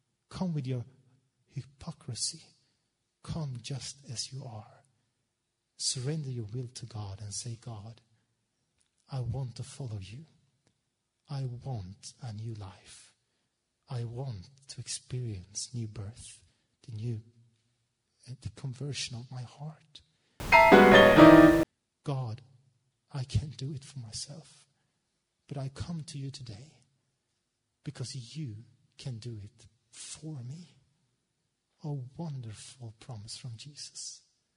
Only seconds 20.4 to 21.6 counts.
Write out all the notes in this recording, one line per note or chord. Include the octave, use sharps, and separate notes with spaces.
E5 A5 A#5 C7 D#7
G3 G#3 B3 F#4
A#1 B3 C#5 D#5 A6 G7
D#3 E3 D#4 E4 D5 D#5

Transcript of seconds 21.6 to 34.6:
God, I can't do it for myself. But I come to you today because you can do it for me. A wonderful promise from Jesus